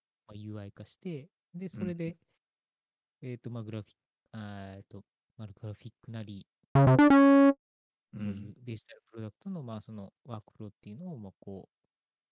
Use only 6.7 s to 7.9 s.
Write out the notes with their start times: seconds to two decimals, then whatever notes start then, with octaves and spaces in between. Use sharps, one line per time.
6.75 C#3
6.87 C3
6.99 D4
7.10 C#4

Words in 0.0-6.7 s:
まあ、UI 化して、で、それで、えっ、と、まあ、グラフィック、えっと、まあ、グラフィックなり、